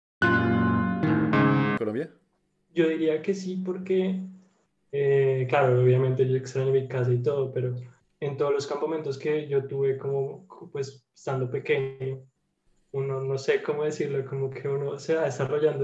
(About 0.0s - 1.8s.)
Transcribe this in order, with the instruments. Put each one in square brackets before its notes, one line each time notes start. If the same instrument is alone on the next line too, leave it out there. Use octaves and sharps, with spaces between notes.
[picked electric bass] F#2 A#2 [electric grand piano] F4 F#6
[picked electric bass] A2 D#3
[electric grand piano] G#2 [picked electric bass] C#3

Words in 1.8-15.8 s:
Colombia? Yo diría que sí, porque, eh, claro, obviamente yo extraño mi casa y todo, pero en todos los campamentos que yo tuve como, pues, estando pequeño, uno, no sé cómo decirlo, como que uno se va desarrollando